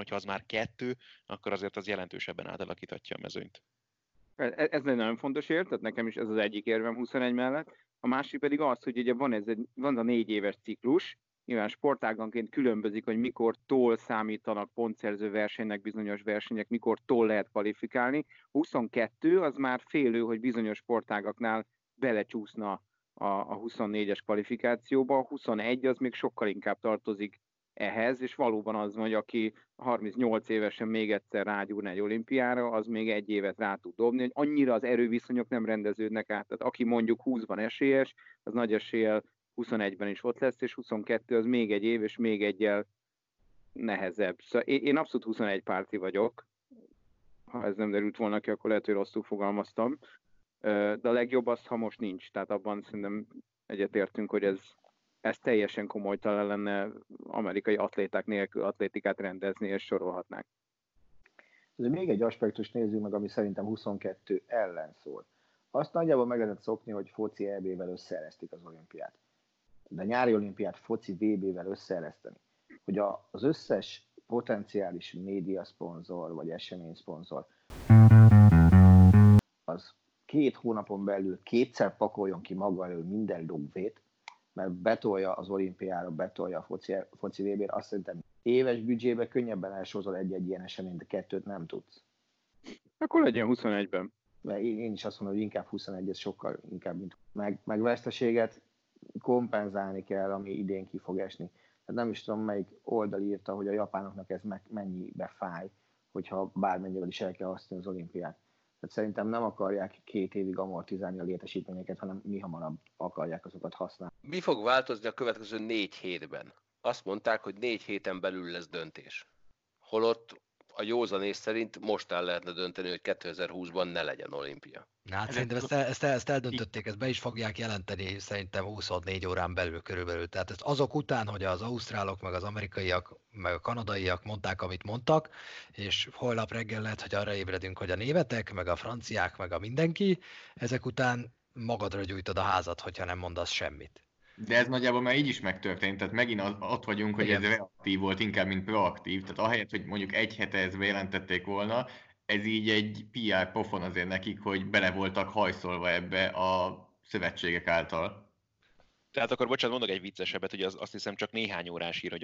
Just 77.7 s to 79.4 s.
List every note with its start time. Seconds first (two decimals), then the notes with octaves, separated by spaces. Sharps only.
77.90 A2
78.11 A2
78.31 G#2
78.52 E2
78.72 F#2
79.14 G#2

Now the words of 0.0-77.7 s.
hogyha az már kettő, akkor azért az jelentősebben átalakíthatja a mezőnyt. Ez egy nagyon fontos ér, tehát nekem is ez az egyik érvem 21 mellett. A másik pedig az, hogy ugye van, ez egy, van a négy éves ciklus, nyilván sportáganként különbözik, hogy mikor tól számítanak pontszerző versenynek bizonyos versenyek, mikor tól lehet kvalifikálni. 22 az már félő, hogy bizonyos sportágaknál belecsúszna a, a 24-es kvalifikációba, a 21 az még sokkal inkább tartozik ehhez, és valóban az, hogy aki 38 évesen még egyszer rágyúrna egy olimpiára, az még egy évet rá tud dobni, hogy annyira az erőviszonyok nem rendeződnek át. Tehát aki mondjuk 20-ban esélyes, az nagy eséllyel 21-ben is ott lesz, és 22 az még egy év, és még egyel nehezebb. Szóval én abszolút 21 párti vagyok, ha ez nem derült volna ki, akkor lehet, hogy rosszul fogalmaztam. De a legjobb az, ha most nincs. Tehát abban szerintem egyetértünk, hogy ez, ez teljesen komolytalan lenne amerikai atléták nélkül atlétikát rendezni, és sorolhatnánk. Ez még egy aspektus nézzük meg, ami szerintem 22 ellen szól. Azt nagyjából meg lehet szokni, hogy foci EB-vel összeeresztik az olimpiát. De nyári olimpiát foci VB-vel összeereszteni. Hogy a, az összes potenciális médiaszponzor vagy eseményszponzor